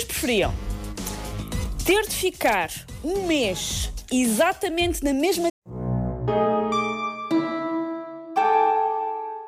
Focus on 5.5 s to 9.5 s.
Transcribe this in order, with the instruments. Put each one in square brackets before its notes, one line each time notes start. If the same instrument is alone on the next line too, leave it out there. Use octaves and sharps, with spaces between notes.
[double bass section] B1
[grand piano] A3 D#4 [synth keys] G#4
[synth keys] D6
[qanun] E4
[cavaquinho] G#4 A4 G5 D6